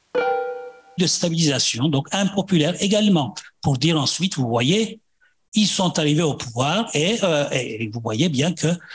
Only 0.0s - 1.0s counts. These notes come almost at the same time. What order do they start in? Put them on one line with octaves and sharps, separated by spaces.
B4 A#4 G5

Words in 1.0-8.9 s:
de stabilisation, donc impopulaires également, pour dire ensuite, vous voyez, ils sont arrivés au pouvoir et, euh, et vous voyez bien que